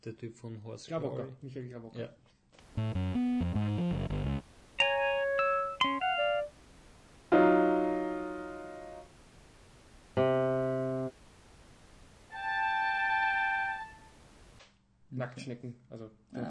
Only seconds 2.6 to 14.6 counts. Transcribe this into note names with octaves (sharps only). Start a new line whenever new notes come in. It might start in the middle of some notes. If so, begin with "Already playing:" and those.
A2
F#2
B3
F2
G#2
F3
F#1
G1
C#2
C#5 G#5 A#5
E6
C#4 C6
F5 F#5
D5
F#3 D#4 F4
C3
G5 A5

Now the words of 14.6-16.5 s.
Nacktschnecken, also der Ah.